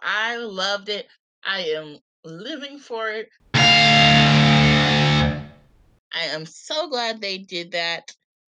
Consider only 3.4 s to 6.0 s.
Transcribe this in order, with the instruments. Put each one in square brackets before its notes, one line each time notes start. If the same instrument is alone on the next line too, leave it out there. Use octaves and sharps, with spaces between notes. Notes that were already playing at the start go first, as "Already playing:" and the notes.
[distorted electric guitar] D2 F5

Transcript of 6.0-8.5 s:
I am so glad they did that.